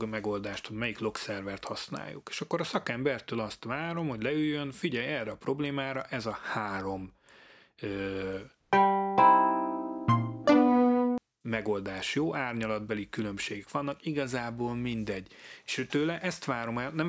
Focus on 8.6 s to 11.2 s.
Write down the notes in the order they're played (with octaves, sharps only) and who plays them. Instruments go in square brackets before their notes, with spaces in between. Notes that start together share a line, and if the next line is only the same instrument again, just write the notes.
[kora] G3 [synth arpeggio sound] G5
[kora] C4 D#4 E4
[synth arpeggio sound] A#2 C6
[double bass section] B3 [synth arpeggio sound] D4 D5